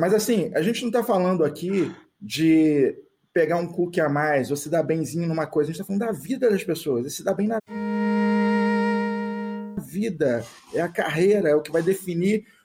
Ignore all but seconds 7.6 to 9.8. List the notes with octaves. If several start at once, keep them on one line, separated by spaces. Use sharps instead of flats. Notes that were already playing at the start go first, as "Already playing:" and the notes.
G#3 A#4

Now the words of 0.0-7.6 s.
mas assim, a gente não está falando aqui de pegar um cookie a mais ou se dar benzinho numa coisa, a gente está falando da vida das pessoas, é se dar bem na